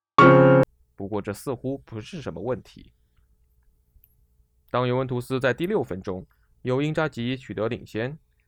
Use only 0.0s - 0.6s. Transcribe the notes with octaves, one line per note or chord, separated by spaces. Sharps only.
C#3 F3 C4 C#6 F6